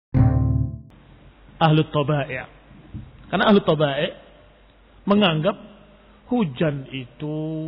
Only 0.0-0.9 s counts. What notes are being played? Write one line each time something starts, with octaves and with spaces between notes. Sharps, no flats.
D2 A2 C3